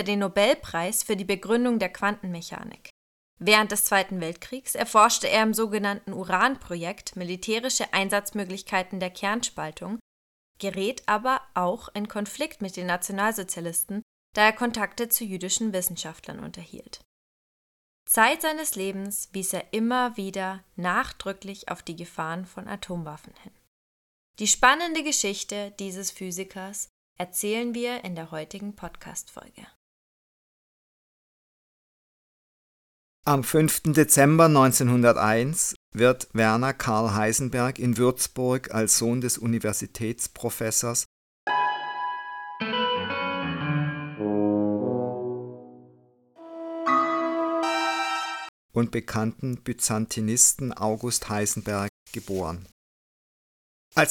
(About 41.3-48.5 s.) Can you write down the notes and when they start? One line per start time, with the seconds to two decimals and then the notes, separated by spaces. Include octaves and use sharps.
41.47 G#5 B5
42.61 A3
42.73 B4
42.96 F#2
43.10 C#4
43.42 E2
43.60 D3
44.18 G#2
44.80 B2
46.43 E4
46.86 C#6 D#6 B6
47.63 G5 A#5 E6